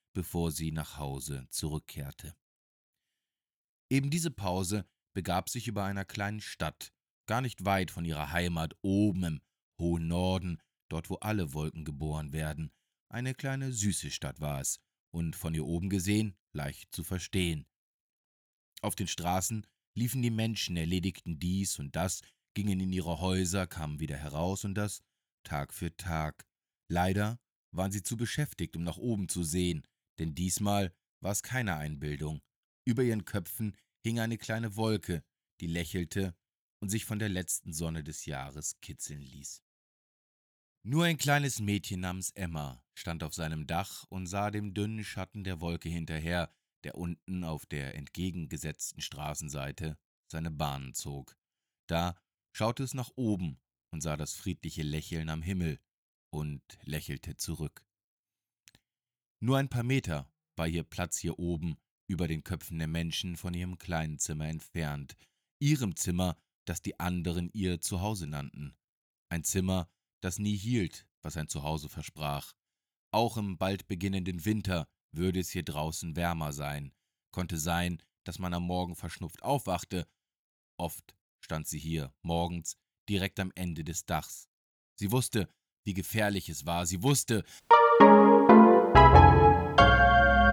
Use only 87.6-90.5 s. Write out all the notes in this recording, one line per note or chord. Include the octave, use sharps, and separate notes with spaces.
A#4 D5
G#3 C#4 G#4 A#4
G3 A3 F4 B4
C2 G#4 E5 G#5 B5
C2 F2 D3 A4 G#5
B1 G#2 C#5 F5 G6